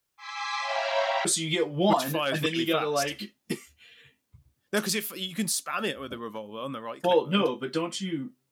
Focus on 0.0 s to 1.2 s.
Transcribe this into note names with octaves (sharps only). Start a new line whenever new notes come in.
G#5 C6 D6 E6 B6 C7
C#5 E5 F5 G5 A#5 B5